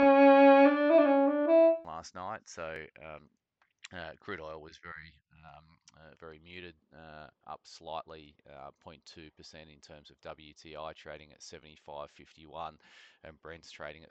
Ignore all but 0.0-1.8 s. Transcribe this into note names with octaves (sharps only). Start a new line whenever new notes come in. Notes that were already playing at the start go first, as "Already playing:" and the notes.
Already playing: C#4
D4
E4
D4
C#4
D4
E4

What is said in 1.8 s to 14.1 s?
last night. So um, uh, crude oil was very, um, uh, very muted, uh, up slightly, 0.2% uh, in terms of WTI trading at 75.51, and Brent's trading at